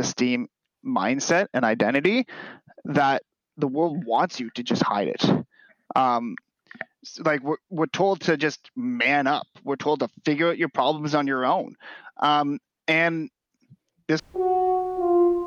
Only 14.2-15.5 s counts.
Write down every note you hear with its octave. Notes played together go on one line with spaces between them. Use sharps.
F#4
F4